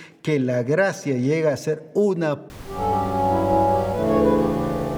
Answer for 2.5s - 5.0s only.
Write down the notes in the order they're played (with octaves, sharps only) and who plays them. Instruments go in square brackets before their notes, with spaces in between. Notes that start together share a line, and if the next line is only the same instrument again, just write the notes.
[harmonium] G2 F#3 C#4 G4
A4
G4
E4
E4
G4
D2 C#3 E3 A3 B4
C#5
B4
G4
G4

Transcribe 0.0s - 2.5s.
que la gracia llega a ser una